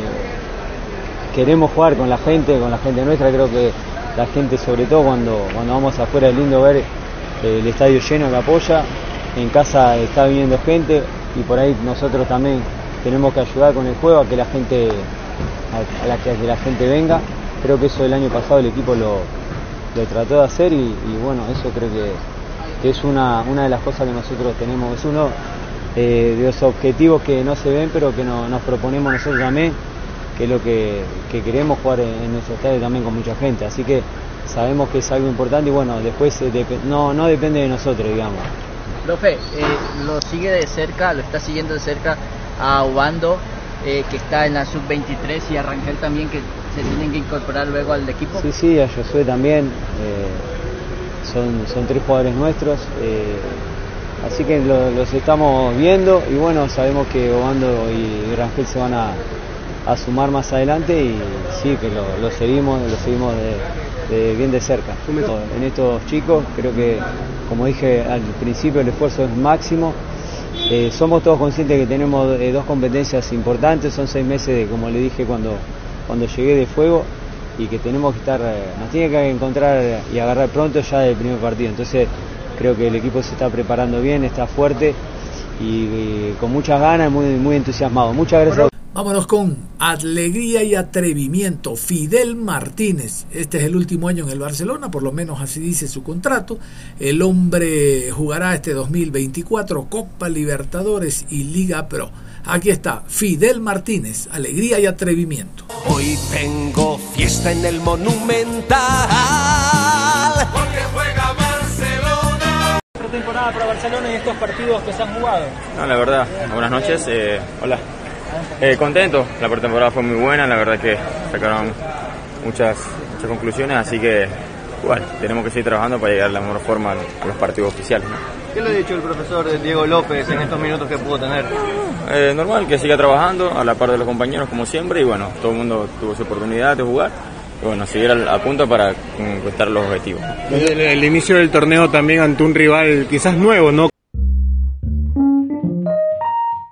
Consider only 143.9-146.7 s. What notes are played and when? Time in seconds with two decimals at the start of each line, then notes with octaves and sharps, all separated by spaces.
144.14 C2
144.83 D2
145.16 C#4
145.50 D4
145.63 F3
145.86 D#5
146.21 A#5